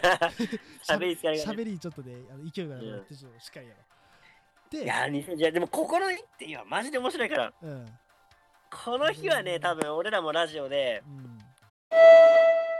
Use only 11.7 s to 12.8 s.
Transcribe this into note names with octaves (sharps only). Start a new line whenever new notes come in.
E5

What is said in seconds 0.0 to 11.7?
喋り疲れがね喋りちょっとね、あの勢いがなくなって、ちょっとしっかりやろう。で、いやー、2010でも、ここの日っていうのはマジで面白いから、うん、この日はね、多分俺らもラジオでうん。